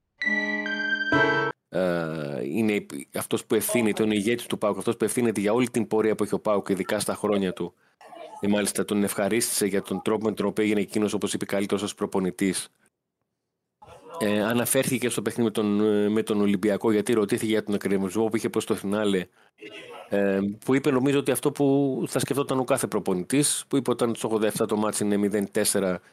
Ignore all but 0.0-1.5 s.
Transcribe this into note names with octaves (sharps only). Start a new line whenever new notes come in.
G#3 D4 B6
G6
C#3 E4 A4 A#4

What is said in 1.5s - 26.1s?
ε, είναι αυτός που ευθύνεται, είναι ο ηγέτης του ΠΑΟΚ, αυτός που ευθύνεται για όλη την πορεία που έχει ο ΠΑΟΚ, ειδικά στα χρόνια του. Και μάλιστα τον ευχαρίστησε για τον τρόπο με τον οποίο έγινε εκείνος, όπως είπε καλύτερος ως προπονητής. Ε, αναφέρθηκε στο παιχνίδι με τον, ε, με τον Ολυμπιακό γιατί ρωτήθηκε για τον εκνευρισμό που είχε προς το φινάλε ε, που είπε νομίζω ότι αυτό που θα σκεφτόταν ο κάθε προπονητής που είπε όταν στο 87 το ματς είναι 0-4